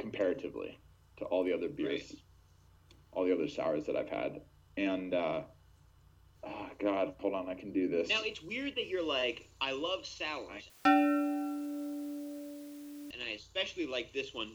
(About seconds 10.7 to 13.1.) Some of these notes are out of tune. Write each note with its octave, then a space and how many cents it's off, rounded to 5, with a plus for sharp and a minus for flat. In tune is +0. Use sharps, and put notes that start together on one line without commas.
D4 -15 D5 -30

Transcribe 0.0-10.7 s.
comparatively to all the other beers, Right. all the other sours that I've had. And uh, oh god, hold on, I can do this. Now it's weird that you're like, I love sours,